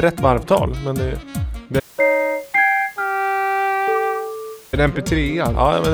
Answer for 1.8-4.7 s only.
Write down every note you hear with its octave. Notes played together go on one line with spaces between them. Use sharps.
D#4 C#5 C7
G5 G#6 C7
G4 F6
A4 D6